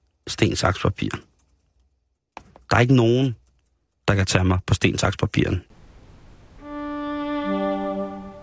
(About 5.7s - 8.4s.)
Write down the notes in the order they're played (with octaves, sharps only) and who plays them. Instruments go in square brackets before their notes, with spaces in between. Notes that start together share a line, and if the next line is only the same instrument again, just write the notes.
[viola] D4
[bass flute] G3